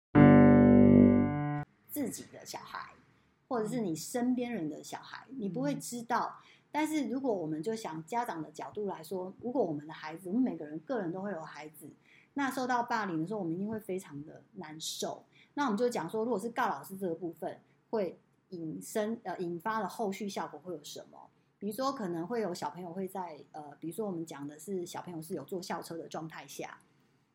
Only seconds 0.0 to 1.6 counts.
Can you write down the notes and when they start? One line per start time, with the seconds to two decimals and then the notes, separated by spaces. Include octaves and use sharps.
0.15 G1 D3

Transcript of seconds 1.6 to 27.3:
自己的小孩，或者是你身边人的小孩，你不会知道。但是如果我们就想家长的角度来说，如果我们的孩子，我们每个人个人都会有孩子，那受到霸凌的时候，我们一定会非常的难受。那我们就讲说，如果是告老师这个部分，会引申呃引发的后续效果会有什么？比如说可能会有小朋友会在呃，比如说我们讲的是小朋友是有坐校车的状态下，